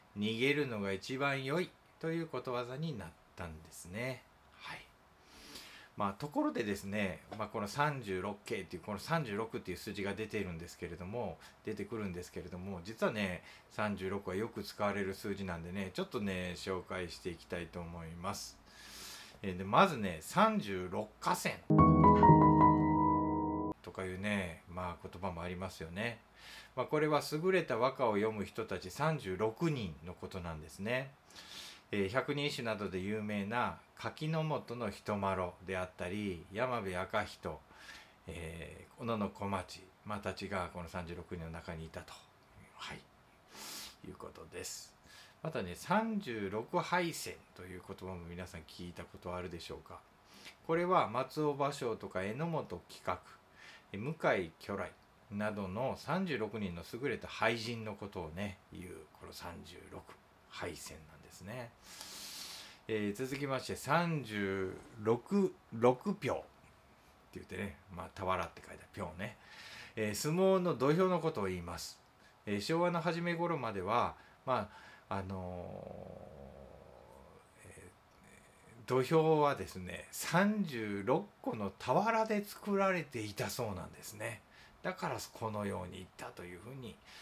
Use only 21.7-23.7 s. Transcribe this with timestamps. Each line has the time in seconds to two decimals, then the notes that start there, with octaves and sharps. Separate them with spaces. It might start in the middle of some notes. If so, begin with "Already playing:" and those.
Already playing: D#3 G#3
21.78 E2 C#6
22.03 G#3 B5
22.23 A#5
22.29 D#3
22.41 B5
22.61 B5